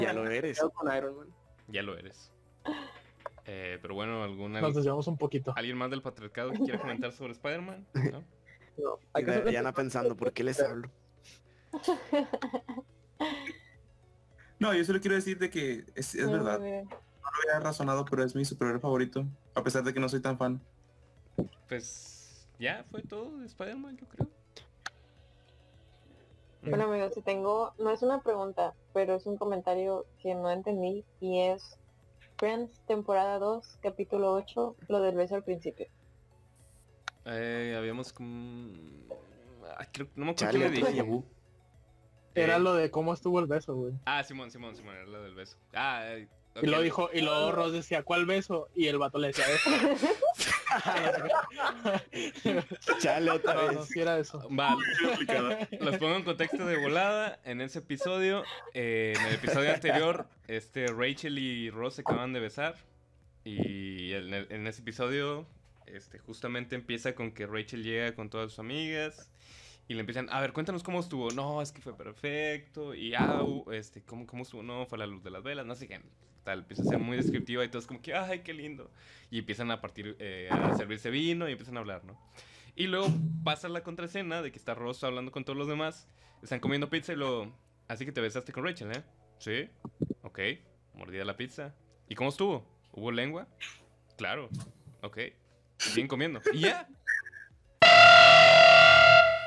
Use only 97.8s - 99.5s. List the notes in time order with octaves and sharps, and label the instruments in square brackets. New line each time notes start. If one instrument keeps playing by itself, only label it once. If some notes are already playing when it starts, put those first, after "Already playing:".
[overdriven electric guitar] E5 F5